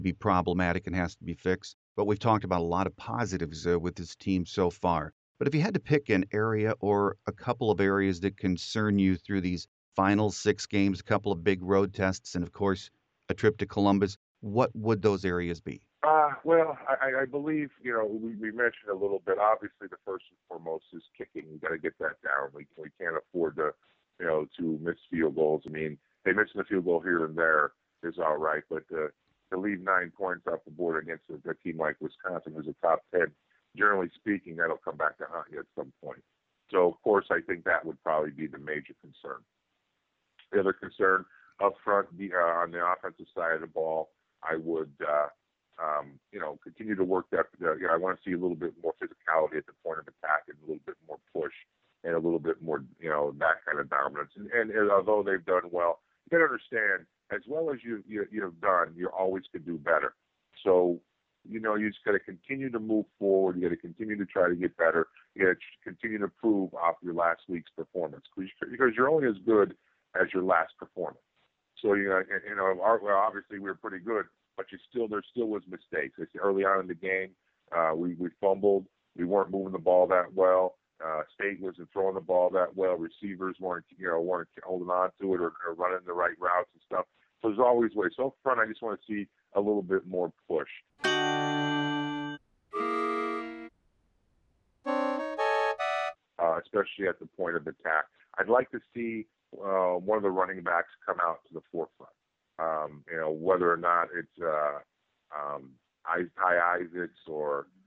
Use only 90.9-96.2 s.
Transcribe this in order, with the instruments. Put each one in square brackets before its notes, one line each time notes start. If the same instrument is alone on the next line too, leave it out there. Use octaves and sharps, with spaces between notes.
[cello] D3 [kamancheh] D4 [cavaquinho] F#4 D#5 G5 [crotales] G6 F#7
[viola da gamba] A#3 E4 [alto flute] G#4 [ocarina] D6
[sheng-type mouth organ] C4 D4 C#5
D#4 C#5
A4 C#5 D#5 G#5
D5 E5 F#5 D#6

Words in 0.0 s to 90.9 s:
be problematic and has to be fixed. But we've talked about a lot of positives uh, with this team so far. But if you had to pick an area or a couple of areas that concern you through these final six games, a couple of big road tests, and of course a trip to Columbus, what would those areas be? Uh, well, I, I believe, you know, we, we mentioned a little bit. Obviously, the first and foremost is kicking. We got to get that down. We, we can't afford to, you know, to miss field goals. I mean, they missing a field goal here and there is all right, but uh, to leave nine points off the board against a, a team like Wisconsin, who's a top 10, generally speaking, that'll come back to haunt you at some point. So, of course, I think that would probably be the major concern. The other concern, up front uh, on the offensive side of the ball. I would, uh, um, you know, continue to work that. Uh, you know, I want to see a little bit more physicality at the point of attack and a little bit more push and a little bit more, you know, that kind of dominance. And, and, and although they've done well, you to understand, as well as you, you you've done, you always could do better. So, you know, you just got to continue to move forward. You got to continue to try to get better. You got to continue to improve off your last week's performance because you're only as good as your last performance. So you know, you know, our, well, obviously we were pretty good, but you still there still was mistakes. It's early on in the game, uh, we we fumbled. We weren't moving the ball that well. Uh, Speight wasn't throwing the ball that well. Receivers weren't you know weren't holding on to it or, or running the right routes and stuff. So there's always ways. So up front, I just want to see a little bit more push,